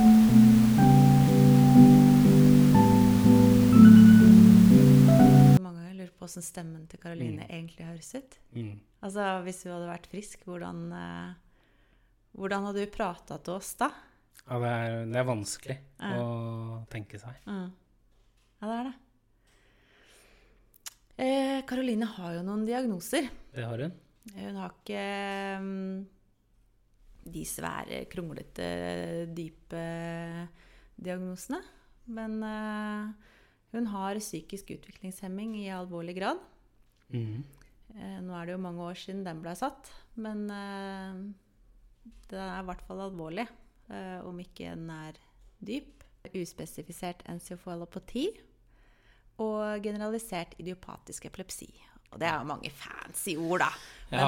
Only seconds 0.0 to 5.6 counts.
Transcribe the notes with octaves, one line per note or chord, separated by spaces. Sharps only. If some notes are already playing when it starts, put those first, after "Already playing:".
Already playing: A3 F#5
B2 A3
C#3 G3 B3 G5
C#3 G3 B3
D3 G3 B3
D3 G3 B3
A2 G3 B3 A5
A2 G3 B3
A2 F#3 A3 E6
F#6
F#6
F#6
A2 F#3 A3
C#3 G3 B3
E5
C#3 G3 B3 F#5